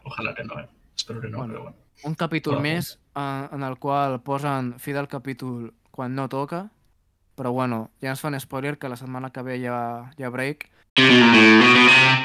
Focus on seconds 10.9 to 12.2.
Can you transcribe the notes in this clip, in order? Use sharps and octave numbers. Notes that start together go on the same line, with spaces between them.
C3
B2
A#2
A2
B2
B2
C3